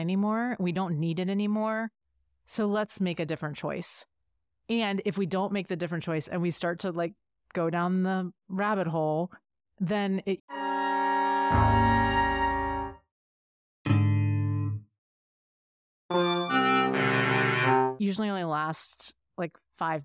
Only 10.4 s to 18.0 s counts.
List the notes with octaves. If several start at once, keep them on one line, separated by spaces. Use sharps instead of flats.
G3 C#4 A#5
G#1 D#2
G#2 D3
F3 D6
C2 C4 F#6
B2 D3
C2
C3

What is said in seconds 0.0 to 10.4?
anymore. We don't need it anymore. So let's make a different choice. And if we don't make the different choice and we start to like go down the rabbit hole, then it